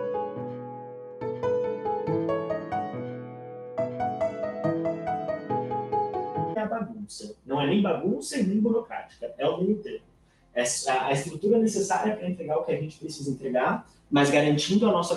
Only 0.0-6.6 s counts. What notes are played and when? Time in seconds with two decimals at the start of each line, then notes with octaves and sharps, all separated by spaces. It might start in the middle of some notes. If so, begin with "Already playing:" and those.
Already playing: B2 B4 C#5
0.14 G#4
0.36 B2
1.21 B2 A4
1.43 B4
1.64 A4
1.85 G#4
2.07 A2 E3 A4
2.29 C#5
2.50 D#5
2.72 F#5
2.93 B2
3.78 B2 E5
4.00 F#5
4.21 E5
4.43 D#5
4.64 A2 E3 D#5
4.85 E5
5.07 F#5
5.28 D#5
5.49 B2 G#4
5.71 G#4
5.92 G#4
6.14 F#4
6.35 A2 E3 G#4